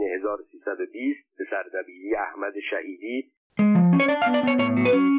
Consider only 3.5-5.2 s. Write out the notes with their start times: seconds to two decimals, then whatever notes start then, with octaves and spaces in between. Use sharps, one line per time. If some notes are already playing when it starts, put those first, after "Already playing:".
3.59 G#3
3.75 F3
3.93 C#4
4.00 C#5
4.08 D4 D5
4.22 F5
4.26 B3
4.34 D5
4.43 B3 C#5
4.59 A2 C#5
4.77 F#3
4.85 B4
4.93 C#4